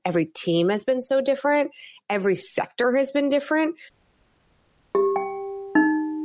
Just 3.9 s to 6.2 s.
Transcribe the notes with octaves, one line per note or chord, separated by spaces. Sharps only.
G4
G5
D#4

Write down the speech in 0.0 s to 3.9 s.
Every team has been so different. Every sector has been different.